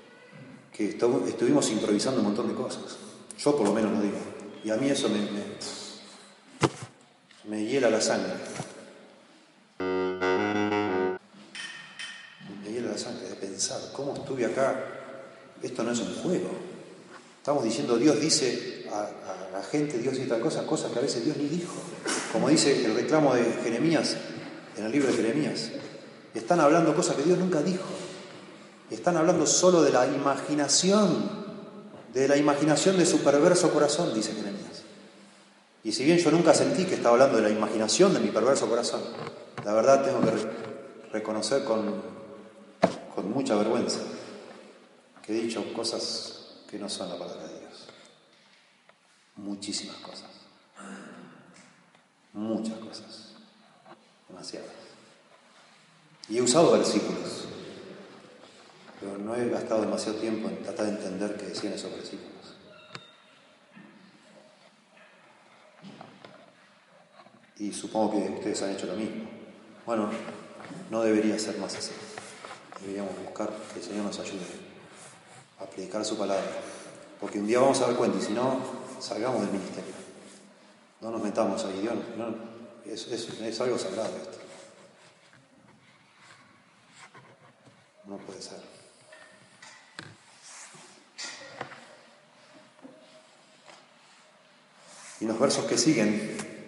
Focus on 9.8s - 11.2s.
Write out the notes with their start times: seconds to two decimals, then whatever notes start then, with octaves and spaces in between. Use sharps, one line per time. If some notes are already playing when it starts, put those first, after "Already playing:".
Already playing: F#2
10.21 F#2
10.37 G#2
10.54 G#2
10.71 G#2
10.88 F#2